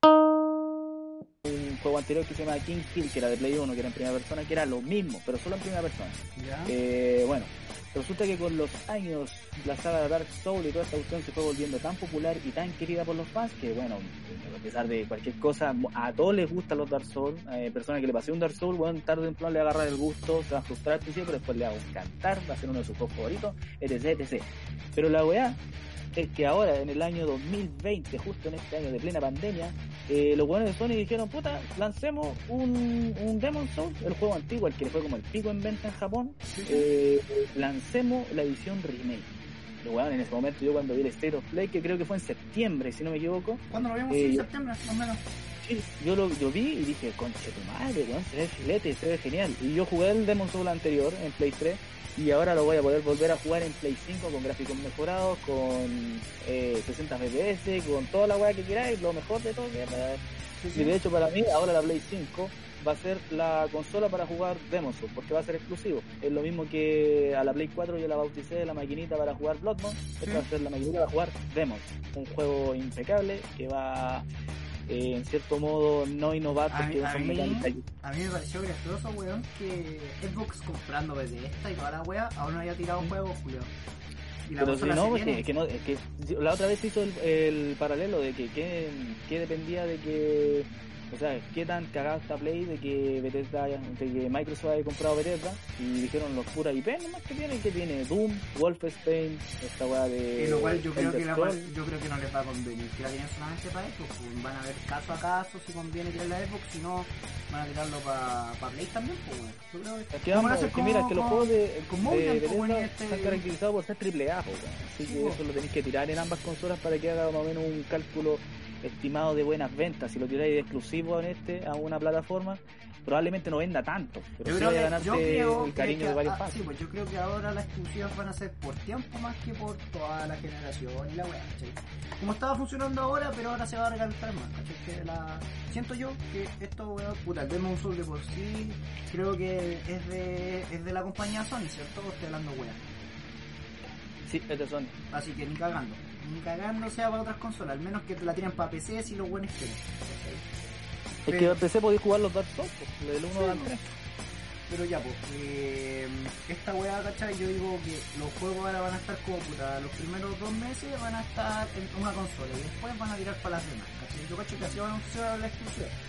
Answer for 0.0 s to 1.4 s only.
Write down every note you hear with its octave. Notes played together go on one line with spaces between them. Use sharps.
D#4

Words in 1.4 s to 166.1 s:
un juego anterior que se llama King Hill, que era de Play 1, que era en primera persona, que era lo mismo, pero solo en primera persona. Ya. Eh, bueno, resulta que con los años la saga de Dark Souls y toda esta cuestión se fue volviendo tan popular y tan querida por los fans que, bueno, a pesar de cualquier cosa, a todos les gustan los Dark Souls. Eh, personas que le pasé un Dark Souls, bueno, tarde o temprano le va a agarrar el gusto, se va a frustrar al principio, pero después le va a encantar, va a ser uno de sus juegos favoritos, etc, etc. Pero la weá es que ahora, en el año 2020, justo en este año de plena pandemia, eh, los buenos de Sony dijeron, puta, lancemos un, un Demon Souls, el juego antiguo, el que le fue como el pico en venta en Japón, eh, lancemos la edición remake. Y bueno, en ese momento yo cuando vi el State of Play, que creo que fue en septiembre, si no me equivoco, ¿Cuándo lo vimos? eh, en yo- septiembre, más o menos. yo lo yo vi y dije, conche tu madre, weón, se ve filete, se ve genial. Y yo jugué el Demon Souls anterior en Play 3 y ahora lo voy a poder volver a jugar en Play 5 con gráficos mejorados, con eh, 60 FPS, con toda la weá que queráis, lo mejor de todo que ver. Sí, Y sí. de hecho para mí ahora la Play 5 va a ser la consola para jugar Demon Souls, porque va a ser exclusivo. Es lo mismo que a la Play 4 yo la bauticé de la maquinita para jugar Bloodborne, esta va a ser la maquinita para jugar Demon. Un juego impecable que va eh, en cierto modo no innovar A porque mí- a son mí- mecánicas. A mí me pareció gracioso, weón, que Xbox comprando esta y toda la wea aún no había tirado un juego, Julio. Y la Pero si no, se porque viene. es que no, es que la otra vez hizo el, el paralelo de que, que, que dependía de que O sea, qué tan cagado está Play de que Bethesda, haya- de que Microsoft haya comprado Bethesda y dijeron los puras IP nomás que tiene, que tiene Doom, Wolfenstein, esta weá de. Y lo cual yo creo, que la- yo creo que no les va a convenir que la tienen solamente para Xbox. pues, van a ver caso a caso si conviene tirar la Xbox, si no van a tirarlo para Play también. Pues, bueno. Yo creo Es que, Como vamos, que mira, es que los juegos de, con de Mobian, Bethesda bueno, este- están caracterizados por ser triple A, pues, así Sí, que pues. eso lo tenéis que tirar en ambas consolas para que haga más o menos un cálculo estimado de buenas ventas. Si lo tiráis de exclusivo en este a una plataforma, probablemente no venda tanto, pero Yo sí vaya a que, ganarte el cariño que- de varios ah, sí, pues yo creo que ahora las exclusivas van a ser por tiempo más que por toda la generación y la ¿cachai? Como estaba funcionando ahora, pero ahora se va a recalcar más. Que la... Siento yo que esto, weón, puta, el Demon Soul de por sí, creo que es de, es de la compañía Sony, ¿cierto? O Estoy hablando weá. Sí, es de Sony. Así que ni cagando. Ni cagando sea para otras consolas, al menos que te la tiren para PC si los buenos quieren. Es que en PC podéis jugar los Dark Souls, pues, del 1 al 3. Pero ya, pues, eh, esta weá, ¿cachai? Yo digo que los juegos ahora van a estar como puta, los primeros dos meses van a estar en una consola y después van a tirar para las demás, ¿cachai? Yo cacho que así van a funcionar las exclusivas.